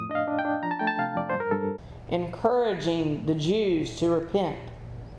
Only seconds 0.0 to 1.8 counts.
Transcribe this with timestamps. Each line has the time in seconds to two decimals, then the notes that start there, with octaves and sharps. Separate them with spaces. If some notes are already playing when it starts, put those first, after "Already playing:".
Already playing: F2 A2 D#6
0.09 D4 D#5
0.15 F5
0.28 D4
0.39 G5
0.45 D4
0.63 F3 A#5
0.71 A5
0.79 A3 G5
0.87 A5
0.99 C3 F5
1.16 F2 D5
1.30 G2 C5
1.40 A#4
1.51 G2 A4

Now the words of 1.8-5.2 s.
encouraging the Jews to repent